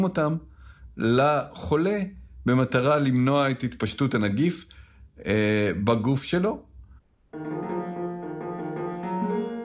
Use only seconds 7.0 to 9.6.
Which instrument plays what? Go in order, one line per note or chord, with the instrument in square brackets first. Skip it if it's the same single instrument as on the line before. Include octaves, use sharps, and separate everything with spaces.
[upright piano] D#3
D#3
F3
F#3
F3
F3
D#3
F3
D#3
F3
F#3
G#3
A#3